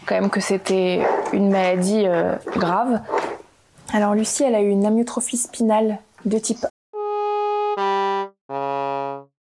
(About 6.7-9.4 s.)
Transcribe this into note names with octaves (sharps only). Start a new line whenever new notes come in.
G#4
G3
C#3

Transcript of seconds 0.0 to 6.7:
quand même que c'était une maladie euh, grave. Alors Lucie, elle a eu une amyotrophie spinale de type